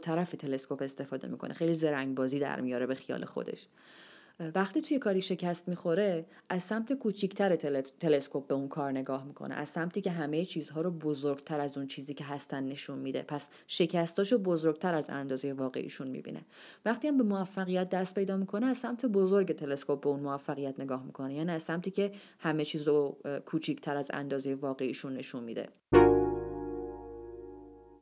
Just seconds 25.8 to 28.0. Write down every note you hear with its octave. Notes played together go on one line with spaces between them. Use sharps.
G#1 D4 F4 F#4 A#4 G#5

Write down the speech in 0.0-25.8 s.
طرف تلسکوپ استفاده می‌کنه. خیلی زرنگ بازی در میاره به خیال خودش. وقتی توی کاری شکست می‌خوره از سمت کوچیکتر تلسکوپ به اون کار نگاه می‌کنه از سمتی که همه چیزها رو بزرگتر از اون چیزی که هستن نشون میده. پس شکستاشو بزرگتر از اندازه واقعیشون می‌بینه. وقتی هم به موفقیت دست پیدا می‌کنه از سمت بزرگ تلسکوپ به اون موفقیت نگاه می‌کنه. یعنی از سمتی که همه چیز رو کوچیکتر از اندازه واقعیشون نشون میده.